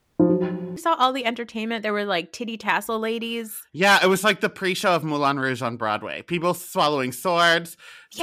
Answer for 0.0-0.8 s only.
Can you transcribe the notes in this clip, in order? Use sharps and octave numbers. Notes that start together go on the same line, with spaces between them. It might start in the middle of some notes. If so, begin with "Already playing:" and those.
F3
F#3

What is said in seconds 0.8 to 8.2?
saw all the entertainment. There were like titty tassel ladies. Yeah, it was like the pre-show of Moulin Rouge on Broadway. People swallowing swords, Yeah.